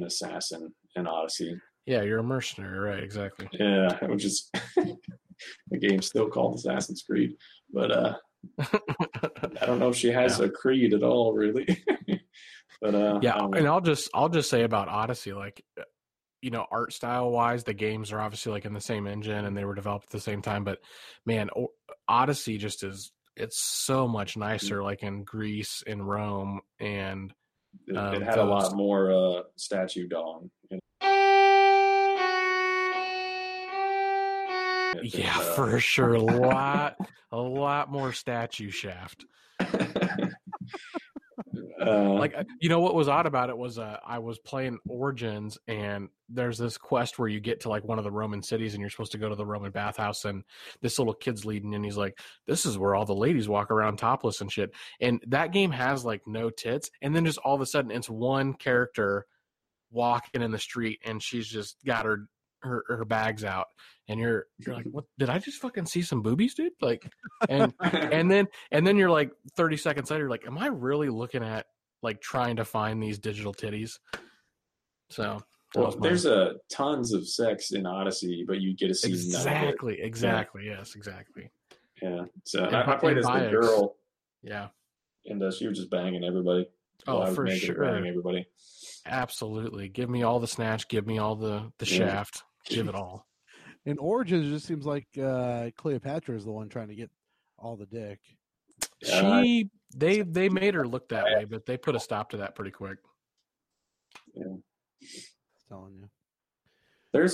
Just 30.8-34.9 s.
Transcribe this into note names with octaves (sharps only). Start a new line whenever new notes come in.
G4
F#4
F#4
G4
F#4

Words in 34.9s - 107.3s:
it. than, yeah uh, for sure a lot a lot more statue shaft uh, like uh, you know what was odd about it was uh, I was playing Origins and there's this quest where you get to like one of the Roman cities and you're supposed to go to the Roman bathhouse and this little kid's leading and he's like this is where all the ladies walk around topless and shit and that game has like no tits and then just all of a sudden it's one character walking in the street and she's just got her her, her bags out and you're you're like what? Did I just fucking see some boobies dude? Like and and then and then you're like 30 seconds later you're like am i really looking at like trying to find these digital titties? So well, there's uh, tons of sex in Odyssey, but you get to see none of it. exactly exactly yes exactly. Yeah, so And- I, I played as the girl, yeah. And uh, she was just banging everybody. oh for sure. bang everybody. Absolutely give me all the snatch give me all the the shaft give it all In Origins, it just seems like uh, Cleopatra is the one trying to get all the dick. She they they made her look that way but they put a stop to that pretty quick Just telling you. There's